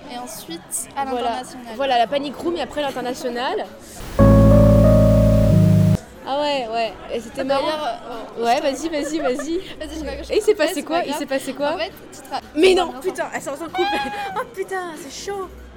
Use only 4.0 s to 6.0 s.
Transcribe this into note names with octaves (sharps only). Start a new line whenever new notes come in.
A1 A2 E3 G#3 C4 C#5
D5
D#5
G#2 D#3 F#3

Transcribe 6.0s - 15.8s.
Ah ouais, ouais. Et c'était Ah, marrant. D'ailleurs, euh, Ouais, vas-y, vas-y, vas-y. Et il s'est passé quoi Il s'est passé quoi En fait, tu te ra- Mais non, putain, elle s'en couper. Oh putain, c'est chaud.